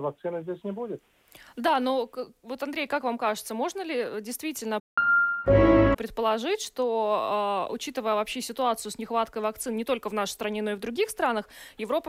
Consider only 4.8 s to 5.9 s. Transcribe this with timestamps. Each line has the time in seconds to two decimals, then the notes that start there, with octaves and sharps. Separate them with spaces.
4.97 F6
5.48 G#1 C#4 D#4 E4 C#5